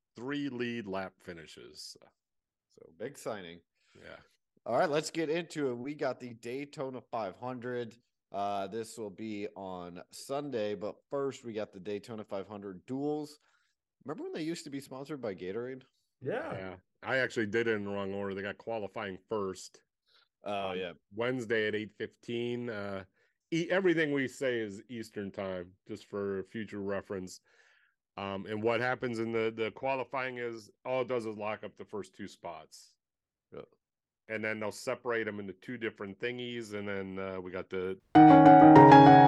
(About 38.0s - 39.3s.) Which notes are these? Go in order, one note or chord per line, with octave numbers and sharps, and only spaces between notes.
D#3 F#5
C#4
C#4 F#5
D#3
C#3 A#5
C#4 G#5
C#4 F#5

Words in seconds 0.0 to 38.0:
three lead lap finishes. So big signing. Yeah. All right, let's get into it. We got the Daytona 500. Uh, this will be on Sunday, but first we got the Daytona 500 duels. Remember when they used to be sponsored by Gatorade? Yeah. Yeah. I actually did it in the wrong order. They got qualifying first. Oh Um, yeah, Wednesday at 8:15. Uh e- everything we say is Eastern time just for future reference. Um and what happens in the the qualifying is all it does is lock up the first two spots. Yeah. and then they'll separate them into two different thingies, and then uh, we got the